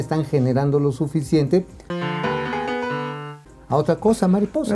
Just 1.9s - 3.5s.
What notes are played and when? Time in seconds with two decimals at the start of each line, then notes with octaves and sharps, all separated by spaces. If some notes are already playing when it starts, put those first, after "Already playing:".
Already playing: F3
2.01 D3
2.23 D#2 B4
2.45 B3
2.53 G#4
2.68 B3
2.82 B4
2.90 D3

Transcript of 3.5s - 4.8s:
A otra cosa, mariposa.